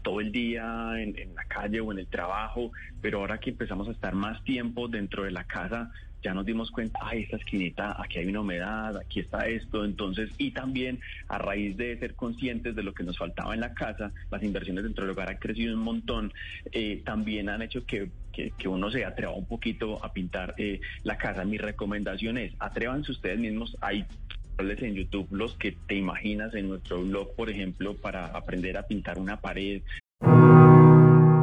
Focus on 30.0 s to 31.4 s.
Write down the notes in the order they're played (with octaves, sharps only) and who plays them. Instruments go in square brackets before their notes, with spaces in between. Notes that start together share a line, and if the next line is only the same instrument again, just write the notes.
[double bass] B2 D#3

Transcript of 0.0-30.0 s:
todo el día en, en la calle o en el trabajo, pero ahora que empezamos a estar más tiempo dentro de la casa, ya nos dimos cuenta, ay, esta esquinita, aquí hay una humedad, aquí está esto, entonces, y también a raíz de ser conscientes de lo que nos faltaba en la casa, las inversiones dentro del hogar han crecido un montón, eh, también han hecho que, que, que uno se atreva un poquito a pintar eh, la casa. Mi recomendación es, atrévanse ustedes mismos, hay en YouTube, los que te imaginas en nuestro blog, por ejemplo, para aprender a pintar una pared